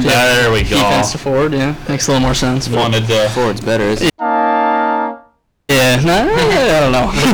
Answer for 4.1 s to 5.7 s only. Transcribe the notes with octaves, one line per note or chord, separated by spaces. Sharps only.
A#3 C#4 D#4 F5 A5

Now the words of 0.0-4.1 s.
Yeah. There we go. Defense to forward, yeah, makes a little more sense. Wanted to Forward's better, isn't it?